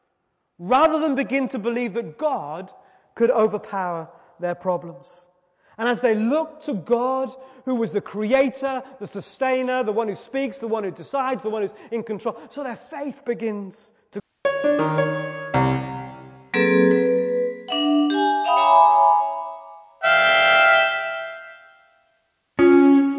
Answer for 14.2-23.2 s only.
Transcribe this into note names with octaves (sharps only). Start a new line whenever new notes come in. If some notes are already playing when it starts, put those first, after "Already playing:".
C#5
D4
D#3
C#5
C2
F#3 A#3 C4 G#4 A4 B4
B4
D4 E5 F#5
G4 G#5
E5 F5 G5 B5 D#6
C#5 E5 G#5 A#5 B5 D6
E5 F5 G5
C#4 F4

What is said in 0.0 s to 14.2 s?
Rather than begin to believe that God could overpower their problems. And as they look to God, who was the creator, the sustainer, the one who speaks, the one who decides, the one who's in control, so their faith begins to